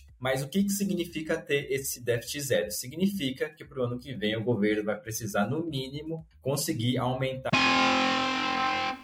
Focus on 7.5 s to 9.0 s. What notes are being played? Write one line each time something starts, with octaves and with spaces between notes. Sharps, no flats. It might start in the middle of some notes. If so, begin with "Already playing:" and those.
C4 G#5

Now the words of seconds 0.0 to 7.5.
Mas o que, que significa ter esse déficit zero? Significa que para o ano que vem o governo vai precisar, no mínimo, conseguir aumentar